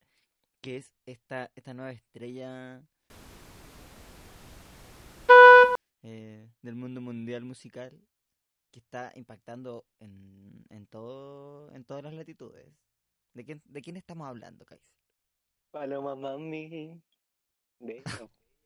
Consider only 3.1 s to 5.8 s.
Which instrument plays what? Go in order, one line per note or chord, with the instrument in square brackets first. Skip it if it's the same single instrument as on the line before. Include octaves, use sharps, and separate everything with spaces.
[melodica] B4